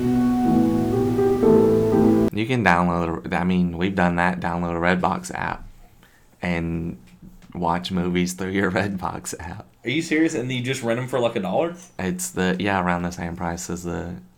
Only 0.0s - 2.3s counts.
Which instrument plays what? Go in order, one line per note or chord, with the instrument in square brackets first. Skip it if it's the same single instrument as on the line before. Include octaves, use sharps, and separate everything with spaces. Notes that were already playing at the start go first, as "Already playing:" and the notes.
Already playing: [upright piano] B2 F#4
A2 E3
B2 G4
G4
A2 E3 A4
A2 E3 G4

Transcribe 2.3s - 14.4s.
You can download. I mean, we've done that. Download a Redbox app, and watch movies through your Redbox app. Are you serious? And you just rent them for like a dollar? It's the yeah around the same price as the